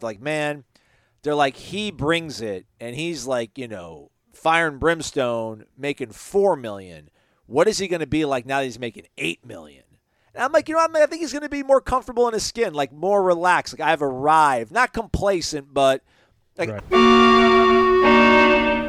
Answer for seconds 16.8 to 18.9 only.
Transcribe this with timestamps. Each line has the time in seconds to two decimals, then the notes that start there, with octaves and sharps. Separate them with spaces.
16.91 A#3 F#4 F5 D6
18.01 A#3 D4 D#4